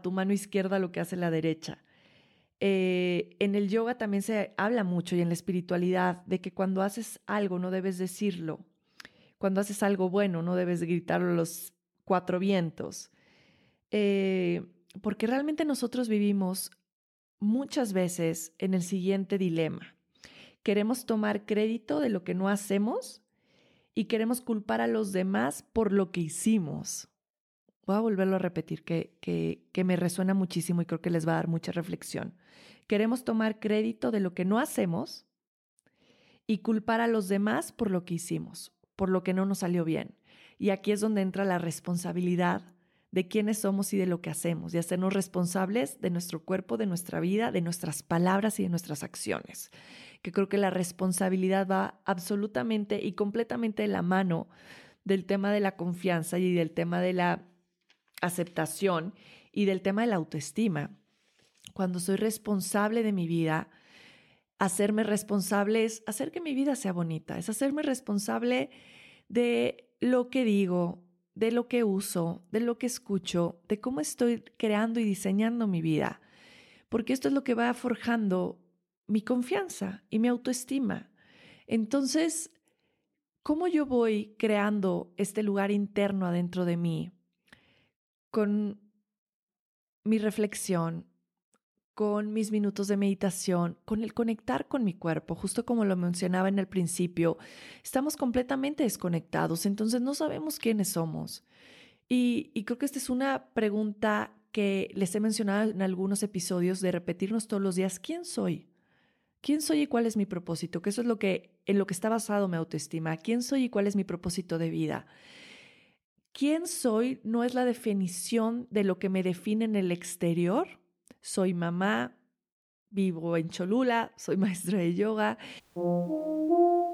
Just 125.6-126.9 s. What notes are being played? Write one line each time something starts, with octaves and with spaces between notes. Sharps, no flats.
F3
D#4
F4